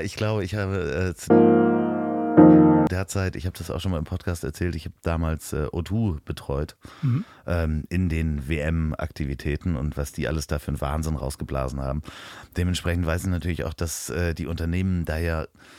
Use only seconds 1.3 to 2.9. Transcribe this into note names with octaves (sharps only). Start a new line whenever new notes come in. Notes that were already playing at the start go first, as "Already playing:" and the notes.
Already playing: G#2 F3 A#3
F2 D#3 A#3 D#4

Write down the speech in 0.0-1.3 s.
ich glaube, ich habe äh, zu